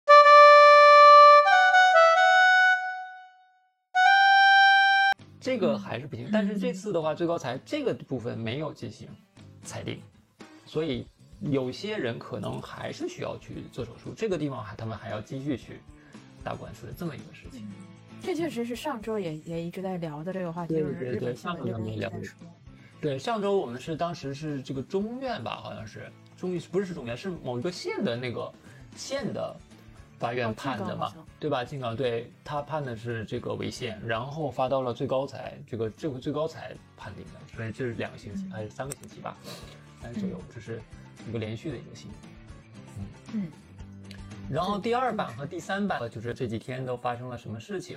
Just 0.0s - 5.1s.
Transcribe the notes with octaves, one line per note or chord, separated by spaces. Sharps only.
D5
D5
G5
F#5
F#5
E5
F#5
F#5
G5